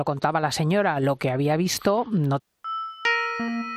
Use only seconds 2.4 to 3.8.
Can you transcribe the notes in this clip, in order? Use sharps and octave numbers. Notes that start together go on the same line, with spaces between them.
E6
A#4 A#6 B6 D#7
A#3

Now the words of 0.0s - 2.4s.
lo contaba la señora lo que había visto, no